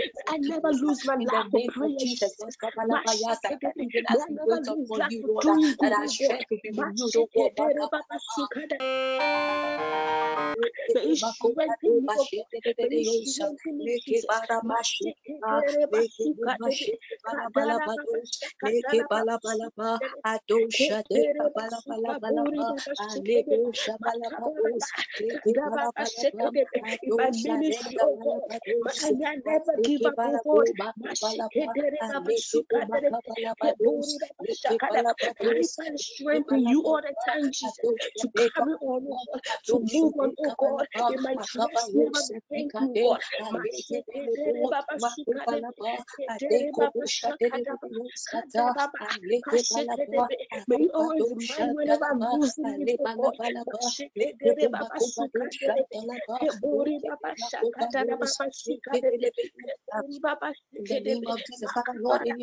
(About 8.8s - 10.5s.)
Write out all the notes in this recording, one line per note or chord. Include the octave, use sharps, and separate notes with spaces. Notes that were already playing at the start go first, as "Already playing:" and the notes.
Already playing: C4
D4 G5 A#5
G#5 C6
G#5 C6
D5 F5
D#3 G#5 C6
G5 A#5
G5 A#5
A#5 D6
D3 C6 D#6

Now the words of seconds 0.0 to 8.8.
I never uh, lose my love for Jesus. I uh, oh strength will be renewed, oh eh,